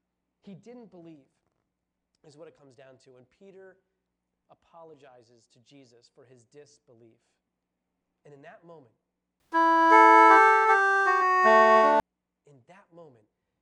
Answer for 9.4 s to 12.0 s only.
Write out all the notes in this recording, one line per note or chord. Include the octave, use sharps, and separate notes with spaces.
E4
A4
G4
G4
F#4
A3
D4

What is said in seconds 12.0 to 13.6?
in that moment,